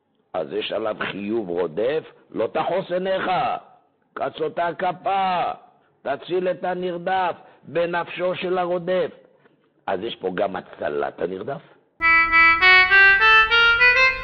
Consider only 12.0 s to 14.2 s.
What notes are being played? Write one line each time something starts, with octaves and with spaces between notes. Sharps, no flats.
E4
E4
F#4
G4
A4
A#4
B4
C5